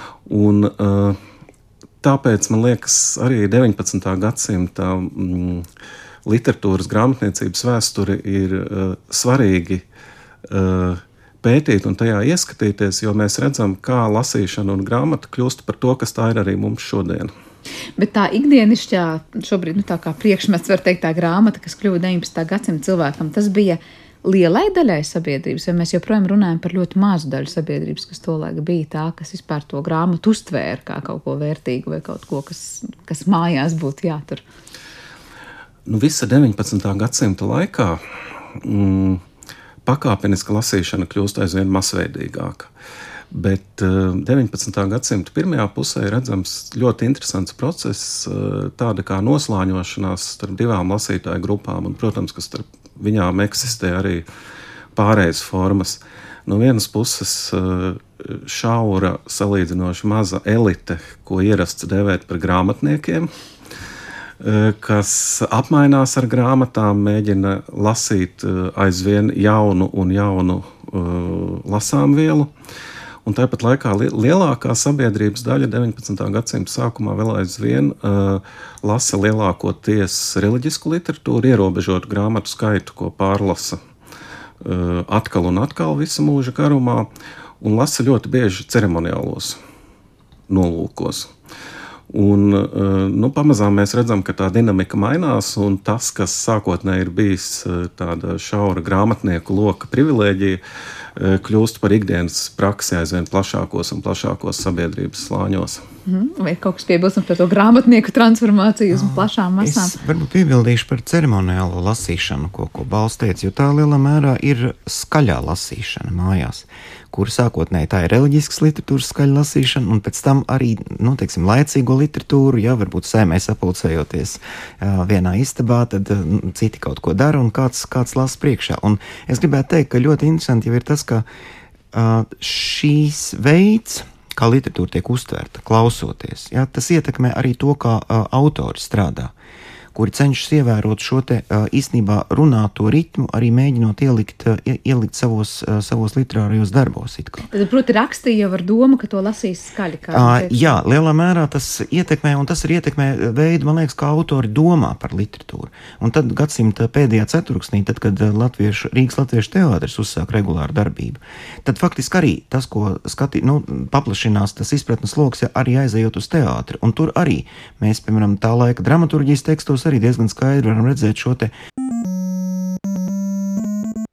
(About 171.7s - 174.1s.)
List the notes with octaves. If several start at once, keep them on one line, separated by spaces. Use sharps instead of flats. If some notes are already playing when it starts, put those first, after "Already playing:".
C4
A#3
F#3
G3
F#3
G3
A3
G#3
A3
A3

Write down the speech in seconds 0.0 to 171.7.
Un, uh, tāpēc man liekas, arī 19. gadsimta mm, literatūras grāmatniecības vēsture ir uh, svarīgi uh, pētīt un tajā ieskatīties, jo mēs redzam, kā lasīšana un grāmata kļūst par to, kas tā ir arī mums šodien. Bet tā ikdienišķā, šobrīd, nu, tā kā priekšmets, var teikt, tā grāmata, kas kļuva 19. gadsimta cilvēkam, tas bija uh, lielai daļai sabiedrības, vai mēs joprojām runājam par ļoti mazu daļu sabiedrības, kas tolaik bija tā, kas vispār to grāmatu uztvēra kā kaut ko vērtīgu vai kaut ko, kas, kas mājās būtu jātur? Nu, visa 19. gadsimta laikā mm, pakāpeniska lasīšana kļūst aizvien masveidīgāka. Bet uh, 19. gadsimta pirmajā pusē redzams ļoti interesants process, uh, tāda kā noslāņošanās starp divām lasītāju grupām, un, protams, ka starp viņām eksistē arī pārējais formas. No vienas puses, eh, šaura, salīdzinoši maza elite, ko ierasts dēvēt par grāmatniekiem, eh, kas apmainās ar grāmatām, mēģina lasīt eh, aizvien jaunu un jaunu lasām vielu. Un tāpat laikā lielākā sabiedrības daļa 19. gadsimta sākumā vēl aizvien uh, lasa lielākoties reliģisku literatūru, ierobežotu grāmatu skaitu, ko pārlasa uh, atkal un atkal visu mūža garumā, un lasa ļoti bieži ceremoniālos nolūkos. Un, nu, pamazām mēs redzam, ka tā dinamika mainās, un tas, kas sākotnēji ir bijis tāda šaura grāmatnieku loka privilēģija, kļūst par ikdienas praksi aizvien plašākos un plašākos sabiedrības slāņos. Mm, vai kaut kas piebilstams par to grāmatnieku transformāciju uz plašām masām? Es varbūt piebildīšu par ceremoniālo lasīšanu, ko, ko balsts teica, jo tā lielā mērā ir skaļā lasīšana mājās, kur sākotnēji tā ir reliģiskas literatūras skaļa lasīšana, un pēc tam arī, nu, teiksim, laicīgo literatūru, ja varbūt sēmē sapulcējoties vienā istabā, tad uh, citi kaut ko dara un kāds, kāds lasa priekšā. Un es gribētu teikt, ka ļoti interesanti jau ir tas, ka uh, šīs veids, kā literatūra tiek uztverta, klausoties. Ja, tas ietekmē arī to, kā uh, autori strādā kuri cenšas ievērot šo te īstenībā runāto ritmu, arī mēģinot ielikt, ielikt savos, savos literārajos darbos. Tad, proti, rakstīja ar domu, ka to lasīs skaļi. Uh, jā, lielā mērā tas ietekmē, un tas arī ietekmē veidu, man liekas, kā autori domā par literatūru. Un tad gadsimta pēdējā ceturksnī, tad, kad Latviešu, Rīgas Latviešu teātris uzsāk regulāru darbību, tad faktiski arī tas, ko skatī, nu, paplašinās tas izpratnes lokus, ja arī aizejot uz teātri. Un tur arī mēs, piemēram, tā laika dramaturģijas tekstos arī diezgan skaidri varam redzēt šo te,